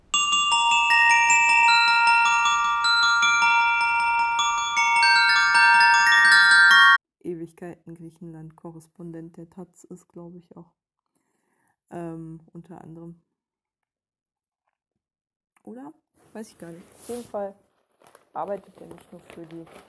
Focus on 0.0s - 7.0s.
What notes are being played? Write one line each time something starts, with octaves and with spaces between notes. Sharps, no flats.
D6 F7
D6 F7
A#5 F7
D6 E7
A#5 A#6
A#5 D7
A#5 E7
A#5
F6
A#5
A#5
D6
D6
D6
F6
D6
D6 D7
A#5
A#5
A#5
A#5
A#5
D6
D6
A#5 C#7
A#5
G6
F6
A6
D6
A#5 G6
A#5
A6
D6
A#6
D6
G6
F6 A6
F6 G6
C#6 A#6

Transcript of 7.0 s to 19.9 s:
Ewigkeiten Griechenland-Korrespondent der Taz ist, glaube ich auch. Ähm, unter anderem. Oder? Weiß ich gar nicht. Auf jeden Fall arbeitet er nicht nur für die